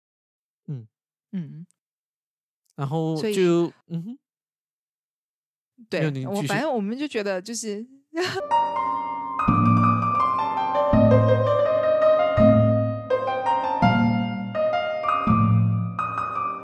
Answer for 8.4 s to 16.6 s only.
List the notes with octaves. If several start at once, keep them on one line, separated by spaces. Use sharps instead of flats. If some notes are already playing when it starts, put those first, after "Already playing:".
Already playing: D5
A#5
C6
D#6
A2 F3 A#3 D4 D6
D6
D6
D#6
D6
D6
C6
A5
G5
D5
A2 A3 C4 D#5
C5
C5
D5
D5
D#5
D#5
D#5
F5
A2 A3 C4 D#5
C5
G5
A#5
A5
A#2 G3 A#3 F5
D#5
F5
D6
D#6
A2 F3 A3 D6
D#6
D#6
D6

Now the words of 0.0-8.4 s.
嗯。嗯，然后就嗯哼，对我反正我们就觉得就是